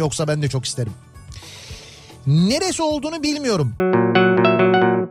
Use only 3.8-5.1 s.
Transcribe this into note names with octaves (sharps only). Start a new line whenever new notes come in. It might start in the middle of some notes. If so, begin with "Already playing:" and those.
Already playing: F#3
A#2
F#3 F#5
A#2
E5
F#3
F#5
A#2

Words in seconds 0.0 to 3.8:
Yoksa ben de çok isterim. Neresi olduğunu bilmiyorum.